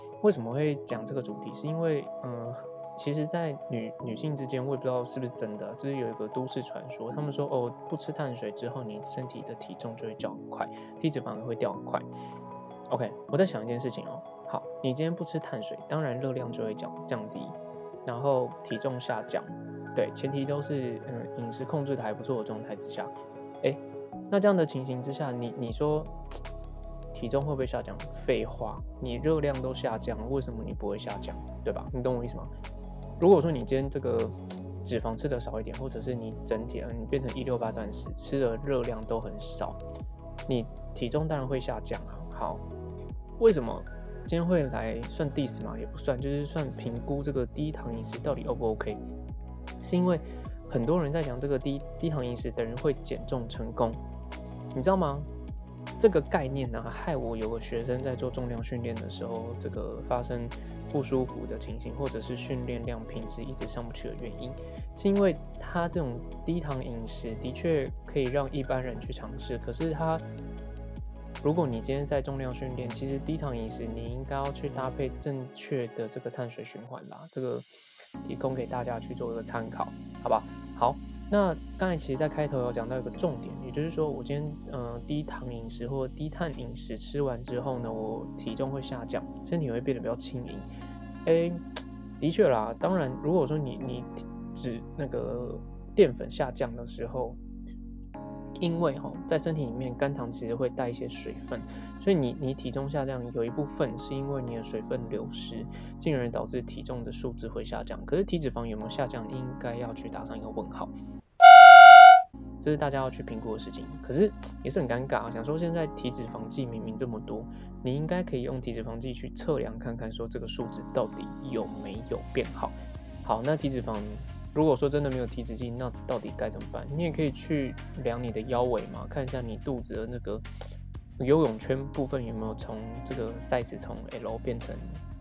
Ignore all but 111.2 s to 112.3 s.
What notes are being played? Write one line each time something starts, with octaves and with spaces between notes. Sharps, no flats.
F5 F#5